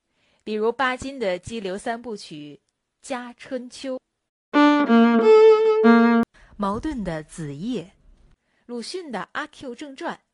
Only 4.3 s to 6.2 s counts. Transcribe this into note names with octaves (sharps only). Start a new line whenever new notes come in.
D4
A#3
A4
A#3